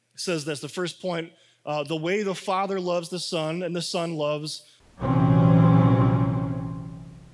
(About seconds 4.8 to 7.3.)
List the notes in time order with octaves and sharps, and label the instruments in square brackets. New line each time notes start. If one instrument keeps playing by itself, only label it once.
[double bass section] A#1 C3 E3 F#3 C4 C#4